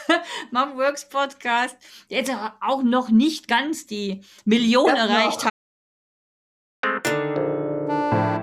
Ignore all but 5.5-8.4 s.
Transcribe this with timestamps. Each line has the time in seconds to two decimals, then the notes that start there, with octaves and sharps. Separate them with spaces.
6.83 G#3 A3 C4
7.05 D3 D#3 D4
7.36 A#1
7.88 D4
8.12 A2 F3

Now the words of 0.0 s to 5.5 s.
Mom Works Podcast, der jetzt auch noch nicht ganz die Million ja, erreicht noch.